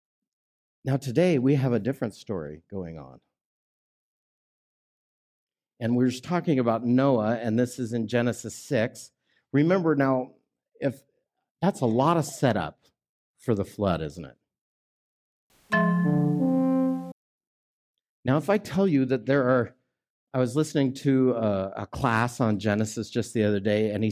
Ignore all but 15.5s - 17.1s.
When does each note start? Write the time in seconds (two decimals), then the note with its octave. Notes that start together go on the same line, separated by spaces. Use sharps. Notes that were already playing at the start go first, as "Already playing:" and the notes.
15.72 F3 G#3 E5 C6
16.05 D3
16.40 C4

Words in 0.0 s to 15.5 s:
Now, today we have a different story going on. And we're just talking about Noah, and this is in Genesis 6. Remember now, if that's a lot of setup for the flood, isn't it?